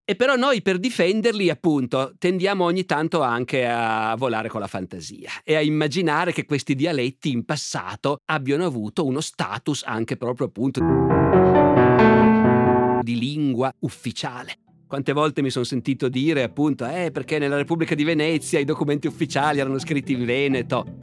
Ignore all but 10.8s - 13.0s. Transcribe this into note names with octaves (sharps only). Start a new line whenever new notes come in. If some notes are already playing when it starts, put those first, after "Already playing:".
Already playing: E2 E3
C3
F#1
F#3
D4
B2
A3
A3
B2
B2